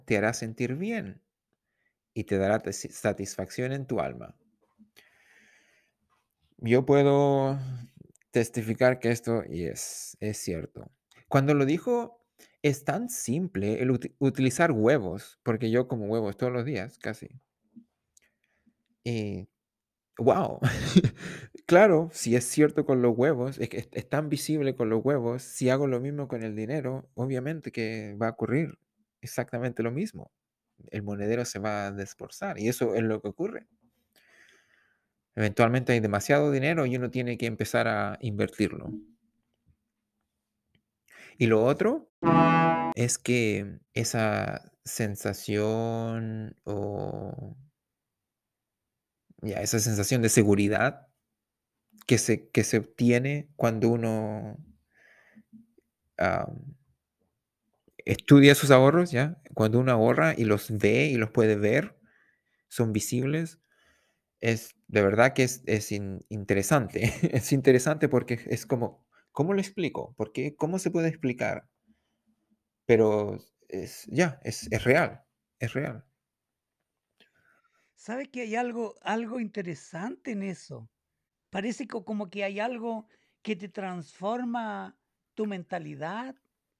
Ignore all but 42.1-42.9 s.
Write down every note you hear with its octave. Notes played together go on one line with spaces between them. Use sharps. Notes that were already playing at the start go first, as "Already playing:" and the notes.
D3 E3 G#3 B3 D4